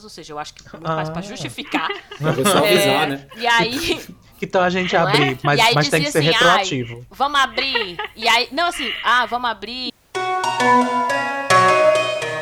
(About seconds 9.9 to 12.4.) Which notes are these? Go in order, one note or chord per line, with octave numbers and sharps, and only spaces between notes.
F#4
A#5
B3
F5
C#4
F#3
D#4
D#5
D#3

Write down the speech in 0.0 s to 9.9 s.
ou seja, eu acho que muito mais Ah. justificar. Eu vou só avisar, É, né? E aí Que tal a gente Não é? abrir, mas, mas tem que dizia ser assim, retroativo. Vamos abrir. E aí, não, assim, ah, vamos abrir.